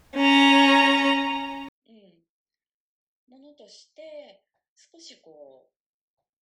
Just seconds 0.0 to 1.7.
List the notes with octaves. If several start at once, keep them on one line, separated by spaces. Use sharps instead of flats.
C#4 A#5